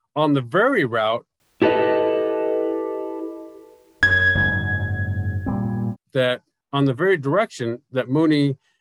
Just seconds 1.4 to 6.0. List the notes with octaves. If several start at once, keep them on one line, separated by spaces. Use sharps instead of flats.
E4 G4 A4 B4 D#5
F#2 G#6
F#1 G#2 F#3
A#2 G3 C4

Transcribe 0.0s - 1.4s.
on the very route